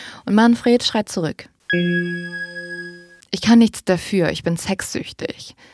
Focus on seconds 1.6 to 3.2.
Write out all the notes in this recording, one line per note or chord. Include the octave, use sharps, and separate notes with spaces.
F3 G#6